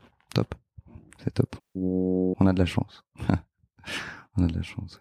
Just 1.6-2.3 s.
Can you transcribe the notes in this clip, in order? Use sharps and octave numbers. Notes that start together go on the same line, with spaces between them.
F#2